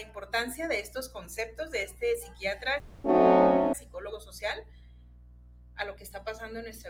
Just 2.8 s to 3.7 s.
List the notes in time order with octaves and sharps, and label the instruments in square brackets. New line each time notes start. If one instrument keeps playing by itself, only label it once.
[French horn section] F#3 A3 C4 C#4 D#4 F#4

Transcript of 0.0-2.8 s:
importancia de estos conceptos de este psiquiatra,